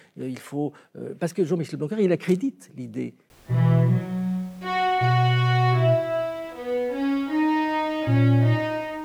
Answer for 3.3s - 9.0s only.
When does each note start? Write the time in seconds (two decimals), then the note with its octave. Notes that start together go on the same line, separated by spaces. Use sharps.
3.49 B2 E3
3.87 F#3
4.63 F#4
5.01 B2 F#4
5.77 E4
6.54 B3
6.93 C#4
7.30 D#4
8.06 A#2 C#4
8.44 D#4